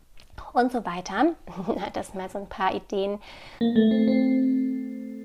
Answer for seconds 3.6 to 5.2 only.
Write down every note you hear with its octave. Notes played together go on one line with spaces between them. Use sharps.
A#3
A3
C4
C4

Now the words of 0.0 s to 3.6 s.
und so weiter. Das sind mal so ein paar Ideen